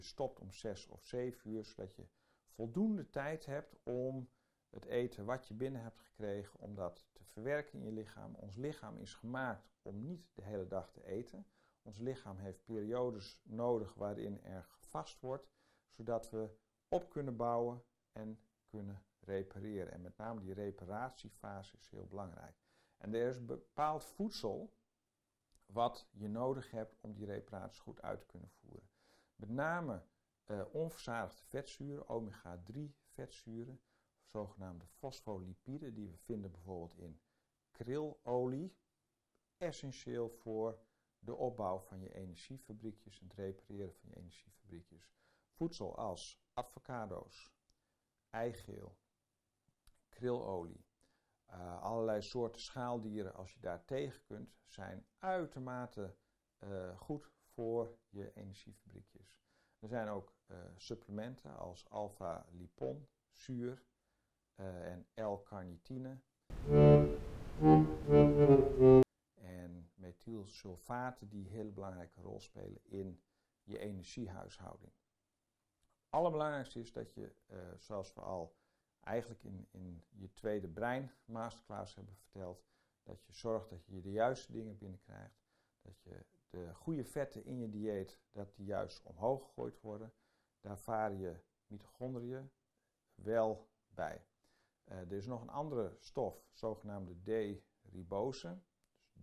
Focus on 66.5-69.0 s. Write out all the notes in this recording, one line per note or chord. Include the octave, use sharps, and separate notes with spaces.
D2 D3
D#2 D#3
D2 D3
D3
C#3
C3
C3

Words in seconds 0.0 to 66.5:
stopt om 6 of 7 uur, zodat je voldoende tijd hebt om het eten wat je binnen hebt gekregen, om dat te verwerken in je lichaam. Ons lichaam is gemaakt om niet de hele dag te eten. Ons lichaam heeft periodes nodig waarin er gevast wordt, zodat we op kunnen bouwen en kunnen repareren. En met name die reparatiefase is heel belangrijk. En er is bepaald voedsel wat je nodig hebt om die reparatie goed uit te kunnen voeren. Met name uh, onverzadigde vetzuren, omega-3 vetzuren, zogenaamde fosfolipiden, die we vinden bijvoorbeeld in krilolie. Essentieel voor de opbouw van je energiefabriekjes en het repareren van je energiefabriekjes. Voedsel als avocado's, eigeel, krilolie, uh, allerlei soorten schaaldieren, als je daar tegen kunt, zijn uitermate uh, goed voor je energiefabriekjes. Er zijn ook uh, supplementen als alpha-lipon, zuur en L-carnitine